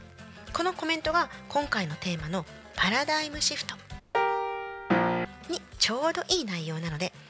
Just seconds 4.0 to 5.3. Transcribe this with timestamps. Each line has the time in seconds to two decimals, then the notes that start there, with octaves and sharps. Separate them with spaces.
4.15 G4 A#4
4.90 A#1 A#2 F3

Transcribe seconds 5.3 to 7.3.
にちょうどいい内容なので